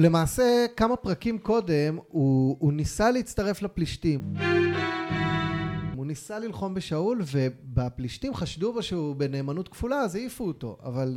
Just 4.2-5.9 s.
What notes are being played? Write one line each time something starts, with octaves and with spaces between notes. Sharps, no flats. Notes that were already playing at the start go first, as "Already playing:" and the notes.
Already playing: G2 D#3 G3
F4 G4
E4 F#4
A1 G2 D#3 E4 F#4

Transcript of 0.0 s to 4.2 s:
למעשה, כמה פרקים קודם, הוא, הוא ניסה להצטרף לפלישתים,